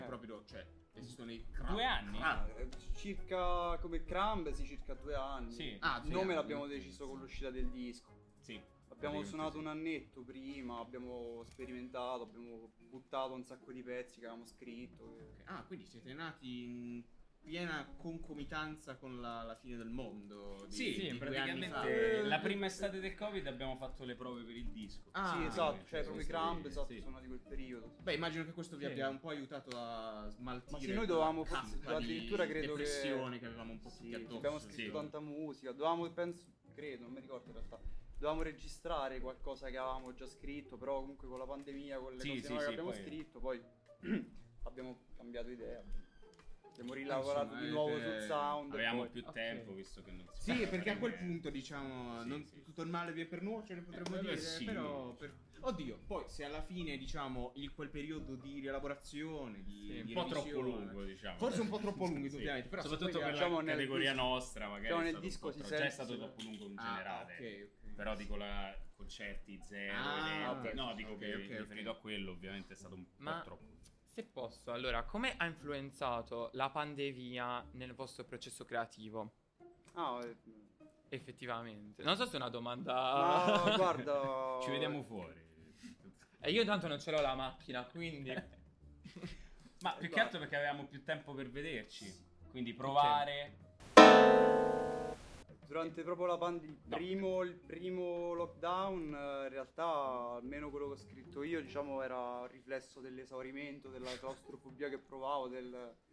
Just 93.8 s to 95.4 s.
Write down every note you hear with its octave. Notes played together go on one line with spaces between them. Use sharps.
D#3 A3 B3 C4 A4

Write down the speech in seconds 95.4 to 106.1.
Durante proprio la pandemia, il, primo, il primo lockdown, eh, in realtà, almeno quello che ho scritto io, diciamo, era un riflesso dell'esaurimento, della claustrofobia che provavo, del,